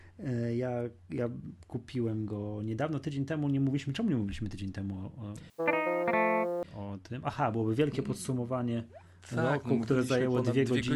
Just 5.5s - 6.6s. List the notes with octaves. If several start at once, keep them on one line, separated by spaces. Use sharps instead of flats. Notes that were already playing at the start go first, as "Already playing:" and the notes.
E3
D4
D#4
F3
A#3
A3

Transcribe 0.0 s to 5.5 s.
E, ja, ja kupiłem go niedawno, tydzień temu, nie mówiliśmy, czemu nie mówiliśmy tydzień temu o,